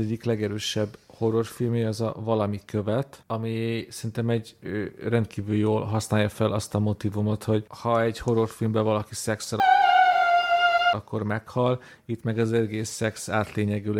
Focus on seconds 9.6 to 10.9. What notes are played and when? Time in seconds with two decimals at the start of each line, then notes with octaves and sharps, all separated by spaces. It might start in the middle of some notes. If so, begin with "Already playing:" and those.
Already playing: G5
9.82 F#5
10.16 F5